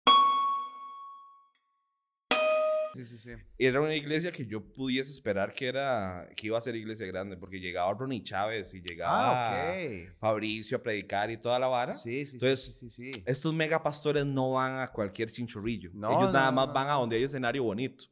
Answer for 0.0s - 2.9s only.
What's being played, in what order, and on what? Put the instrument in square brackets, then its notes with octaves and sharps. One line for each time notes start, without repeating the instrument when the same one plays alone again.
[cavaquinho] C#6
D#5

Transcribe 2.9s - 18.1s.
Sí, sí, sí. sí. Era una iglesia que yo pudiese esperar que era, que iba a ser iglesia grande, porque llegaba Ronnie Chávez y llegaba Ah, ok. Fabricio a predicar y toda la vara. Sí, sí, Entonces, sí, sí, sí. Estos mega pastores no van a cualquier chinchorrillo. No, Ellos no, nada más van a donde hay escenario bonito.